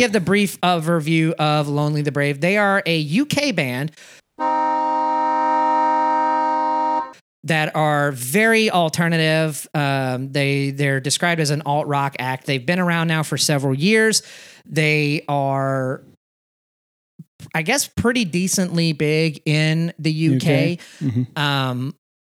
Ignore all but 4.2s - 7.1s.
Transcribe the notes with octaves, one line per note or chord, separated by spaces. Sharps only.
C4 D#4